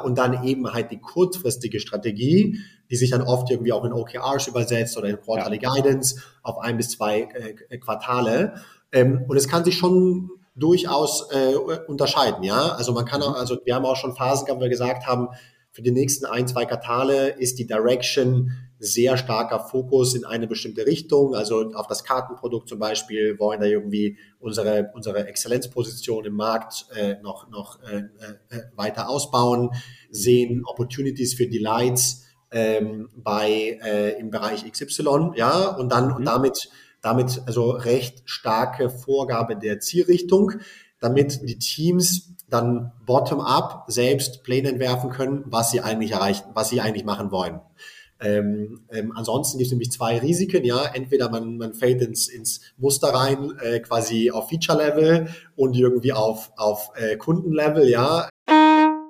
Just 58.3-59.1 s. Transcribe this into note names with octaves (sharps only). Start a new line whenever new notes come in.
D#4